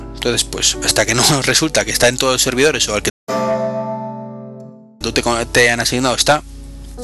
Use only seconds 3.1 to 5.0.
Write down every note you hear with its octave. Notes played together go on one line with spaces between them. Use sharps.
C3 G3 A3 D4